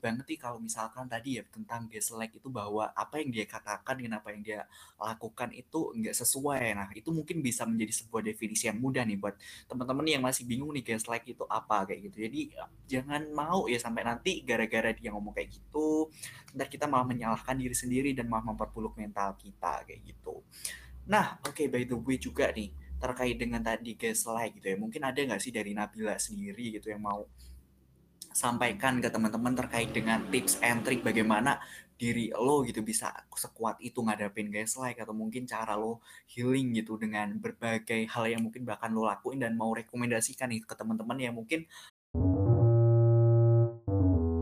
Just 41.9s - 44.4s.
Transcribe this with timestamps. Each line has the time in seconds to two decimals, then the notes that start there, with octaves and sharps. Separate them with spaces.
42.14 E2
42.20 F#2
42.33 G2
42.46 A#2
42.53 G2
42.58 A#2
43.87 G2
44.00 F#2
44.12 E2